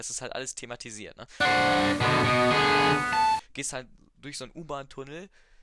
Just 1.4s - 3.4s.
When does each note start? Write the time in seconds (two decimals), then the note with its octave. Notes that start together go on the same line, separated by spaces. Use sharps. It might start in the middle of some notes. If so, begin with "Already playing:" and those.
1.41 D4 C5 F#5
2.01 B2 D3 B3
2.24 B2
2.51 D3 G#4
3.13 A5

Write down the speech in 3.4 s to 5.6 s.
Gehst halt durch so einen U-Bahn-Tunnel